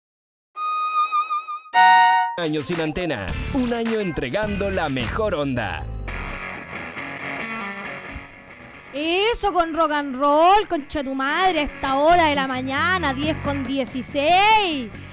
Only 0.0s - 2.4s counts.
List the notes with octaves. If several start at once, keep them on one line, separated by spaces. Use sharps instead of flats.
D#6
F#5 A#5